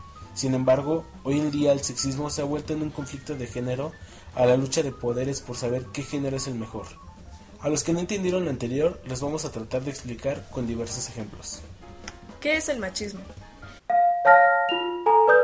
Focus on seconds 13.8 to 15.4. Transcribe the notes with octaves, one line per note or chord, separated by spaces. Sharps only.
F5
C#5 F5 A5 F6 A#6
F4 F7
A4 G#5 A#5
B4 D5 D#6 G6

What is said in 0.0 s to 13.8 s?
Sin embargo, hoy en día el sexismo se ha vuelto en un conflicto de género a la lucha de poderes por saber qué género es el mejor. A los que no entendieron lo anterior, les vamos a tratar de explicar con diversos ejemplos. ¿Qué es el machismo?